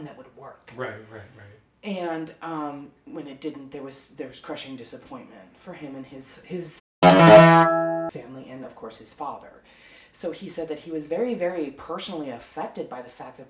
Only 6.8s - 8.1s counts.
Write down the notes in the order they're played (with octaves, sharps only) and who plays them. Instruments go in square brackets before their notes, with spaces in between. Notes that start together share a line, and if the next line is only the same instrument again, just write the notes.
[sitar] F2
F#2
E3
G#2
E3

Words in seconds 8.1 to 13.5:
family, and of course his father. So he said that he was very, very personally affected by the fact that